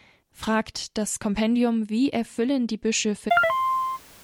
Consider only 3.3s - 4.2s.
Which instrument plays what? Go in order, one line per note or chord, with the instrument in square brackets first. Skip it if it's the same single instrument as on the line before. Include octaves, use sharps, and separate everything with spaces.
[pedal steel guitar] F5
F6
E5
C6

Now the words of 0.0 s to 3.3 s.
fragt das Kompendium, wie erfüllen die Bischöfe